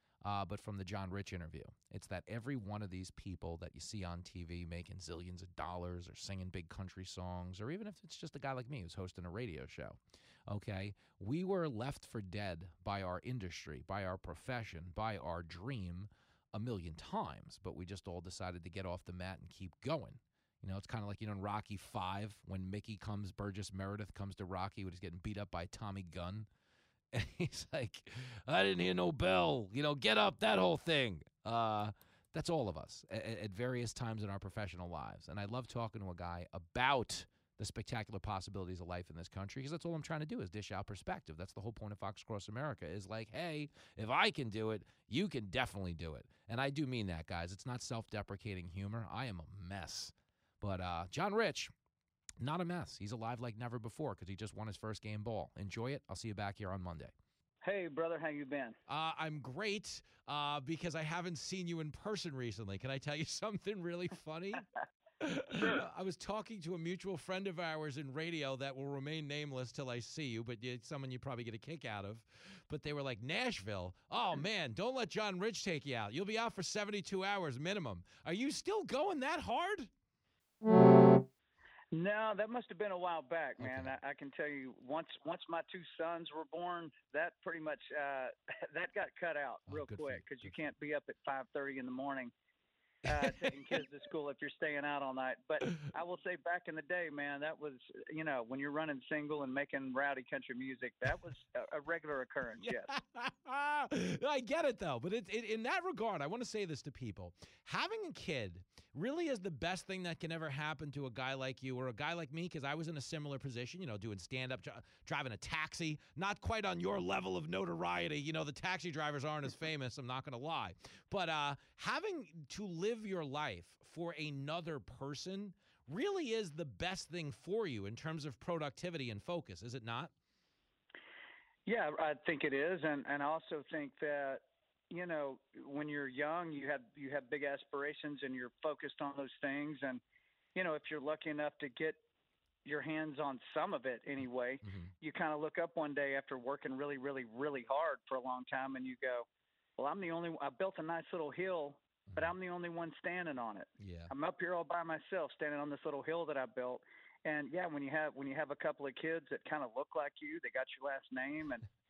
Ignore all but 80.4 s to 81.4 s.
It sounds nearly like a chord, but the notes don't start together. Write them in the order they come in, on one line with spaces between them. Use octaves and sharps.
A3 F#3 C3